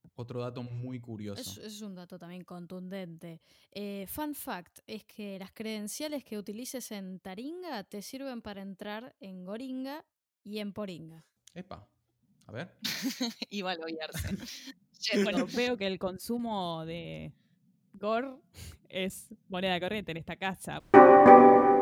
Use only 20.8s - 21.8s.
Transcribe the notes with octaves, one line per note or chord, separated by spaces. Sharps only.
C4 D4 F#4 G4
B3 G4